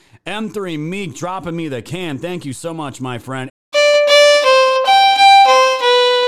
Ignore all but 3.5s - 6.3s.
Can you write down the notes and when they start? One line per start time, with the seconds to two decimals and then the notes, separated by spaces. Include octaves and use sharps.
3.74 D5
4.08 D5
4.45 C5
4.86 G5
5.17 G5
5.47 C5
5.82 B4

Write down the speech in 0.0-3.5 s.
M3 Meek dropping me the can. Thank you so much, my friend.